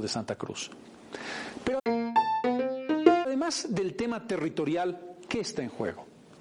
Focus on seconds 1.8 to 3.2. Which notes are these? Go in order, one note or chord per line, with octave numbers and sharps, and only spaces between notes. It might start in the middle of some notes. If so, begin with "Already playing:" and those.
A#3
A5
B3
C4
D#4
F4